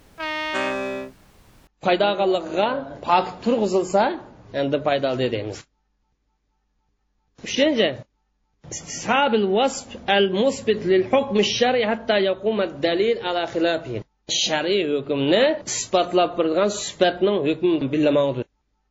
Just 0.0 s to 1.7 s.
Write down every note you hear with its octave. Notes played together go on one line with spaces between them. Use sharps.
D#4
C3 G3